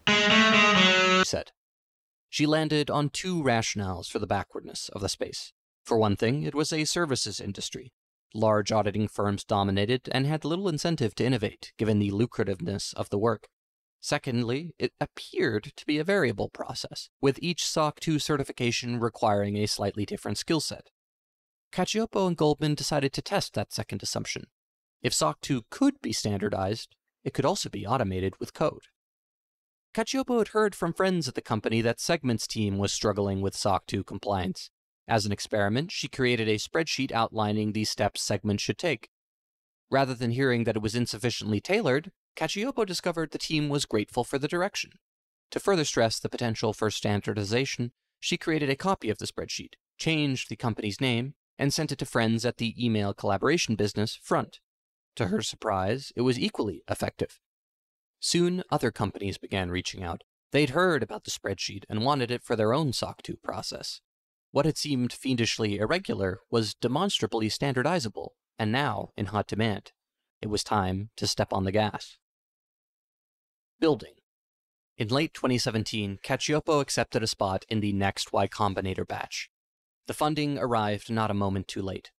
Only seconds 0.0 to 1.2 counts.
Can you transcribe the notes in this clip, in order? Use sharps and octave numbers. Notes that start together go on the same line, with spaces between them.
G#3
A3
G#3
F#3